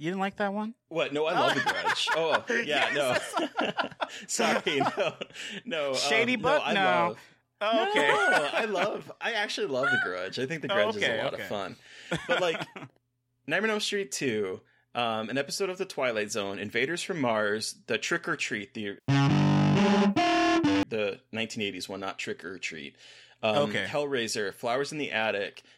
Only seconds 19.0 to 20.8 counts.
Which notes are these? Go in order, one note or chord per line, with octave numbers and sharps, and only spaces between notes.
C#3
G2 D3
G3 G#3
E4 F5
D4 B4